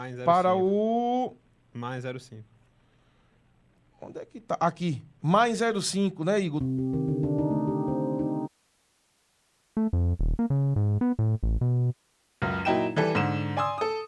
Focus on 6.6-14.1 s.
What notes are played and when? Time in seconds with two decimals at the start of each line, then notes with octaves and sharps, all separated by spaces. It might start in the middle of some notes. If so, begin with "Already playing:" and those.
6.61 C3
6.78 G4
6.93 D#3
7.08 D3
7.23 D4
7.38 D#4
7.51 A3
7.67 G4
7.88 C4
8.19 D#4
9.77 A3
9.93 F2
10.19 D#1
10.39 A#3
10.50 C#3
10.76 G#2
11.01 B3
11.19 A2
11.43 A1
11.61 B2
12.42 C#2 F#2 C#3
12.65 A#2 F#3 D#4 E4 G5 E7
12.96 E3 G3 A4
13.15 G#2 D3 E7
13.57 D5 G#5 C6 D#6 E6
13.78 A4 D#6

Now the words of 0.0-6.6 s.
para o. Mais 05. Onde é que tá? Aqui. Mais 05, né, Igor?